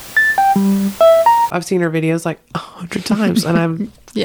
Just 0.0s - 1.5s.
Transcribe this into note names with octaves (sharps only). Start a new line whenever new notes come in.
A6
G5
G3
E5
A#5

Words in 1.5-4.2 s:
I've seen her videos like a hundred times, and I Yeah.